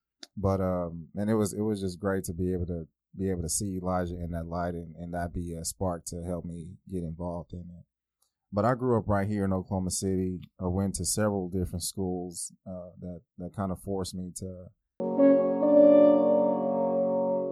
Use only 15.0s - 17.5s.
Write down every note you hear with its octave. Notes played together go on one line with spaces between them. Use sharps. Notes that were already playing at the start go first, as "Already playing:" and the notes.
Already playing: C#3 F#3 A#3
C#4 C#5
D4 D5